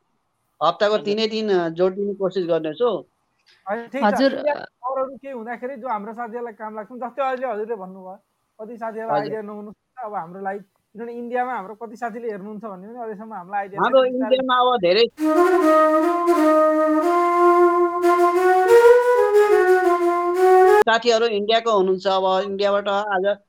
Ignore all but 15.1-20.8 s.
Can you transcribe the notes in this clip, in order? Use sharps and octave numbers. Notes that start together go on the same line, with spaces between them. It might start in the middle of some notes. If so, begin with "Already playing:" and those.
D#4
F4
F#4
F4
D#4
F4
F4
D#4
F4
F4
F4
F#4
A#4
B4
B4
G#4
G#4
F#4
F#4
F4
F4
F#4
G#4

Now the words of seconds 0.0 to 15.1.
हप्ताको। तिनै दिन जोडिदिने कोसिस गर्नेछु हजुर केही हुँदाखेरि जो हाम्रो साथीहरूलाई काम लाग्छ जस्तै अहिले हजुरले भन्नुभयो कति साथीहरूलाई। आइडिया नहुनु अब हाम्रो लाइभ किनभने इन्डियामा हाम्रो कति साथीले हेर्नुहुन्छ भन्ने पनि अहिलेसम्म हामीलाई आइडिया हाम्रो इन्डियामा अब धेरै